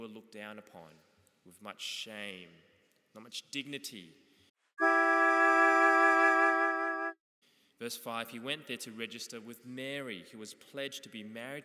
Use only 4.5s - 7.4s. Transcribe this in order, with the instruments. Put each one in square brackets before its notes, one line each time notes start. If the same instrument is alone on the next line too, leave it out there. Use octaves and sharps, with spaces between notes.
[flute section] E4 G4 D6 G#6